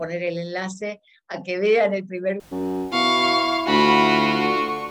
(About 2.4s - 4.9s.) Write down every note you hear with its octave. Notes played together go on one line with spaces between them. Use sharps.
F#2
B2 E4 F5 C#6
D2 F4 F#4 B5
D3 C#6